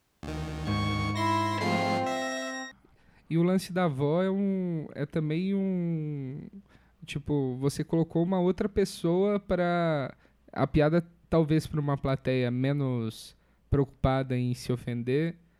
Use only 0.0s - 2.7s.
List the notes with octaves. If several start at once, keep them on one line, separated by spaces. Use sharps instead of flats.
D2 D#3
G#2 C#6
E4 C6 A#6
F3 G#3 A3 C4 F4 C7
E5 A#6